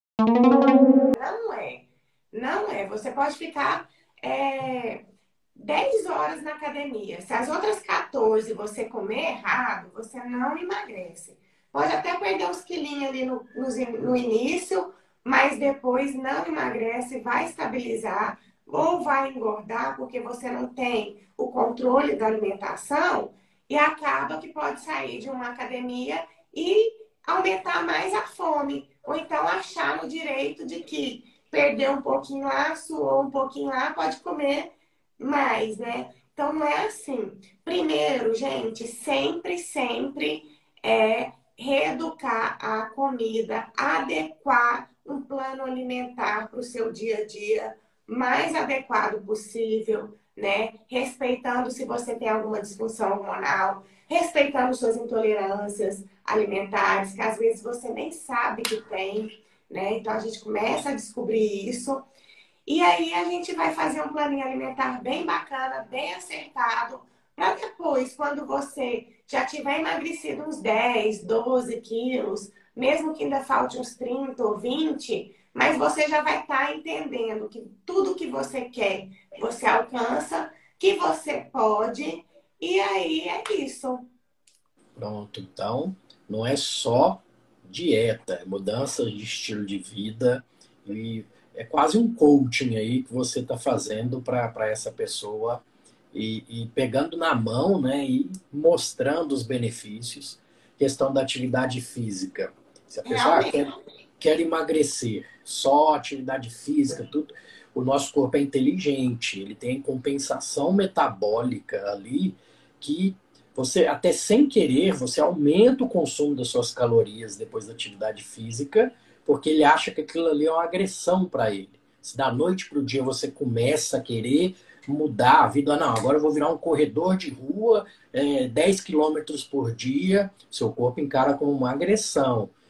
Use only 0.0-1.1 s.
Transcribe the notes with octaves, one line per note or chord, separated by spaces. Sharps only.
A3
A#3
B3
C4
C#4
C#4
C4